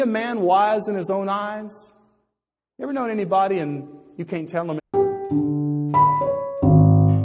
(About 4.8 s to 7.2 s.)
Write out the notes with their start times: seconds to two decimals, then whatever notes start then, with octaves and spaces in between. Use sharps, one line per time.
4.94 G4
5.31 D3
5.94 B5
6.21 C#5
6.62 G#1